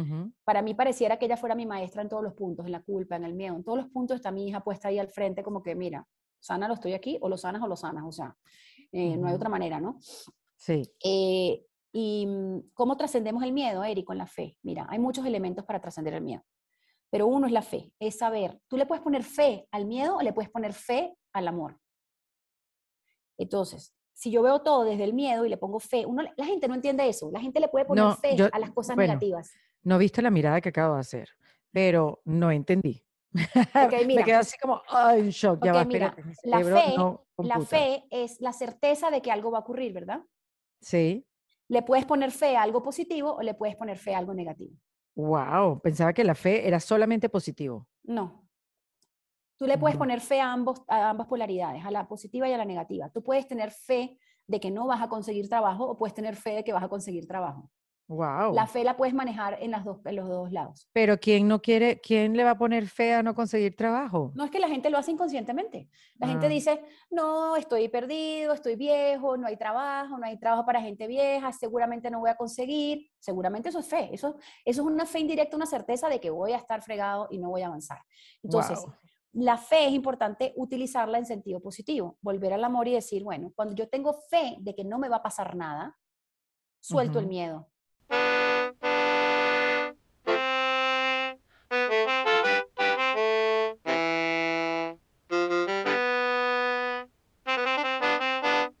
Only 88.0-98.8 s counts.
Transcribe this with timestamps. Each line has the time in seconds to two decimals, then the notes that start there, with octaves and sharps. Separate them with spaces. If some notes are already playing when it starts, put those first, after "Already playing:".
88.12 B3 D4
88.84 B3 D4
90.27 F3 A3 C4
91.72 B3
91.90 A3
92.07 C4
92.26 F4 A4
92.44 G4 B4
92.79 G4 B4
92.98 C4
93.16 A3
93.88 C3 E3
95.32 F3
95.50 F3
95.67 G3
95.86 D3 G3 B3
97.48 C4
97.57 B3
97.66 C4
97.77 D4
97.84 C4
98.02 B3 D4
98.20 C4
98.44 B3 D4